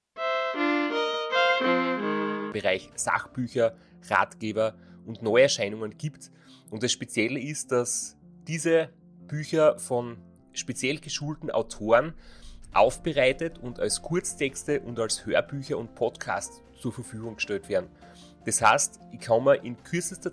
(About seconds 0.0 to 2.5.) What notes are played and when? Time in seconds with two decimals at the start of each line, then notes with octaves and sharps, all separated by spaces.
0.18 C5 E5
0.56 D4 F4
0.93 A#4 D#5
1.31 C5 F5
1.62 F3 C4
1.99 D#3 G#3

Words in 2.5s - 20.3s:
Bereich Sachbücher, Ratgeber und Neuerscheinungen gibt. Und das Spezielle ist, dass diese Bücher von speziell geschulten Autoren aufbereitet und als Kurztexte und als Hörbücher und Podcasts zur Verfügung gestellt werden. Das heißt, ich kann mir in kürzester